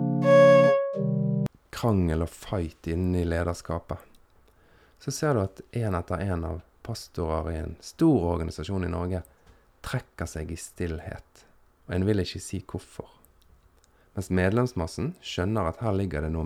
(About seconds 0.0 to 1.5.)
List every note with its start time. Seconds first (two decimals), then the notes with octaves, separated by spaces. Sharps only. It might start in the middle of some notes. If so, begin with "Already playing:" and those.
Already playing: C#3 F3 A#3 D4
0.24 C#5
0.95 C3 D#3 G3